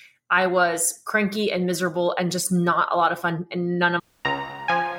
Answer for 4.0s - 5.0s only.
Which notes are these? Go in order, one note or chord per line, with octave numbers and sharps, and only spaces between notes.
C#2 A#5
F3 G#5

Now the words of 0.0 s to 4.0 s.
I was cranky and miserable and just not a lot of fun and none of